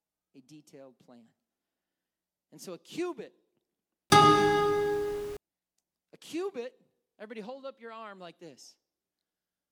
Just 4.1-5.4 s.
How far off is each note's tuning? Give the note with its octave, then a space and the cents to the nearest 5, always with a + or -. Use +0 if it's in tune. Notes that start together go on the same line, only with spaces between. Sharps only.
G#4 -10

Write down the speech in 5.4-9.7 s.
a cubit, everybody hold up your arm like this.